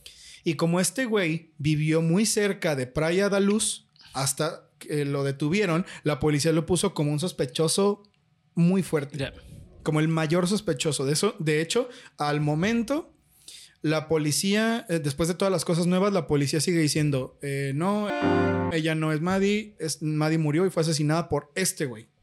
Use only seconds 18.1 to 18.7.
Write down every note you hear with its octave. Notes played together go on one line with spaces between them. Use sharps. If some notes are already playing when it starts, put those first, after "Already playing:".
Already playing: D4 F4
G2 F3 C4